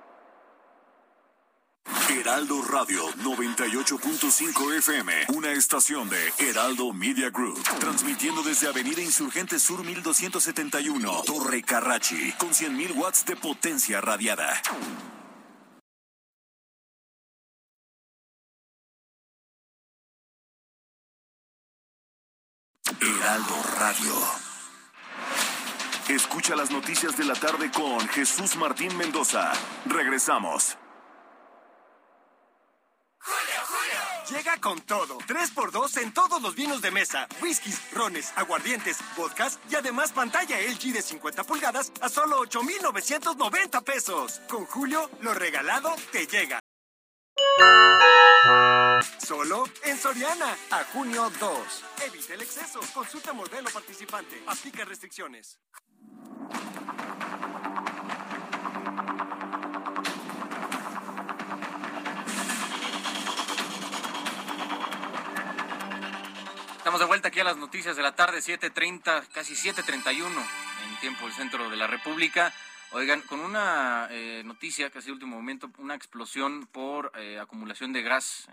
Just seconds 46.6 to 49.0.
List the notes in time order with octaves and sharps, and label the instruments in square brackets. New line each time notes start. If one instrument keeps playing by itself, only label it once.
[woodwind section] C#5 [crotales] F#7
[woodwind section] F#2 C#3 F#4 [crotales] E6 A6 F7
[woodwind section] B4 G#5 A#5 [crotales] G#6 D#7
[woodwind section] B2